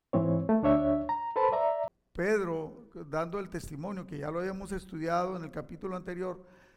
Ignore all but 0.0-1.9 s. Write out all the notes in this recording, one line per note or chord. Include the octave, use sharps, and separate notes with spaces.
G#2 E3 C4 C#5
A3
D2 D4 C#5 E5
A#5
A4 B4 C5 A5 B5
D5 E5 A#5